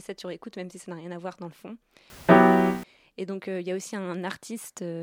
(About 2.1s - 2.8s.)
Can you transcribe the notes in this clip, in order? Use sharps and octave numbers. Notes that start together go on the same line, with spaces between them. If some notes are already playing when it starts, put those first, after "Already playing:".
F#3 B3 E4 G4